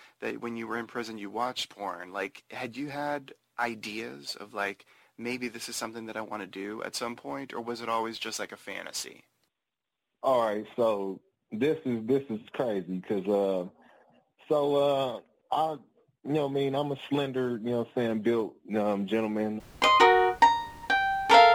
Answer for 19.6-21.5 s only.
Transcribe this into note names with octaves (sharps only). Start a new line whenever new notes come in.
D#5 C6
F#4 A#4 D#6
A#5
G5
A4 A#4 E5 F5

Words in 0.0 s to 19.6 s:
that when you were in prison you watched porn. Like had you had ideas of like maybe this is something that I want to do at some point or was it always just like a fantasy? All right, so this is this is crazy cuz uh so uh I you know, I mean, I'm a slender, you know, i'm saying built um, gentleman.